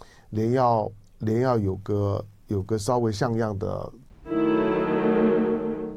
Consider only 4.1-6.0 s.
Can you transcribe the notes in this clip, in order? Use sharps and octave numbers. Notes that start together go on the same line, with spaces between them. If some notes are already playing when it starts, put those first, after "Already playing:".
D#3 F#3 A3 E4